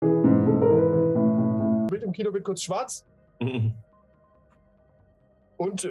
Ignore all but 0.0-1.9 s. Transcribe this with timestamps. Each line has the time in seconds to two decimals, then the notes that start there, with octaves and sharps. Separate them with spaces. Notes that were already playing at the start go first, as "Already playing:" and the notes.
0.02 E3 G#4
0.24 G#2
0.46 G#2 A4
0.62 A#4
0.70 E3
0.77 B4
0.93 E3
1.15 A2
1.38 A2
1.60 A2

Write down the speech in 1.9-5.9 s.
Bild im Kino wird kurz schwarz und